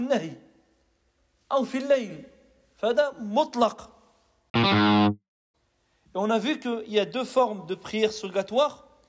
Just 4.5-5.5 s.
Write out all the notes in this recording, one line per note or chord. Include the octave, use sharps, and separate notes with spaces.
A#2
G3
G#2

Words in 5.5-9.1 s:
Et on a vu qu'il y a deux formes de prières surgatoires,